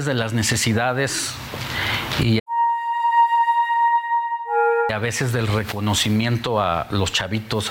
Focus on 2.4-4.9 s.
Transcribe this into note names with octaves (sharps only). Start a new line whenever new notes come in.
A#5
A#4 G#5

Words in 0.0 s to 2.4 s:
de las necesidades y